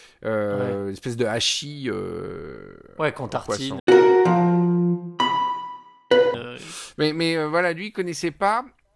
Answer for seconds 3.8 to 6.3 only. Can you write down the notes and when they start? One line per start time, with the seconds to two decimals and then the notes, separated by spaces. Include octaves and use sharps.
3.88 F#4 A#4
4.25 F3
5.20 B5
6.11 B4